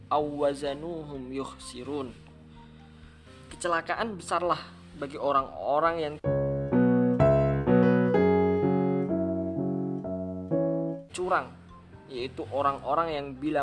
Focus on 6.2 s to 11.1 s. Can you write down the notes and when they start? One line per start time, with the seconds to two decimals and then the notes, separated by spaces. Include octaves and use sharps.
6.24 C#2 C#5
6.72 B2 F#3 B3
7.19 C#2 E5
7.66 B2 F#3 B3
7.83 B4
8.14 F#2 G#4
8.62 C#3 F#3
9.09 F#2 E4
9.56 C#3 F#3
10.04 F#2 E5
10.51 E3 C#4 C#5